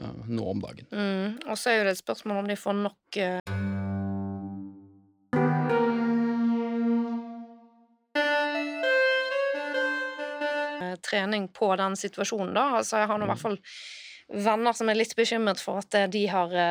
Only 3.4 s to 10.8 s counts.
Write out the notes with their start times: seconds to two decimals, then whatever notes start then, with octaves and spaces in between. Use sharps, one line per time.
3.47 G2
5.33 D#3 B3 G4
5.70 A#3 A#4
8.16 D4
8.54 E5
8.83 C5
9.31 C#5
9.54 D4
9.74 C5
10.18 D4
10.41 D4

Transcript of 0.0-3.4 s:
nå om dagen. Mm, og så er jo det et spørsmål om de får nok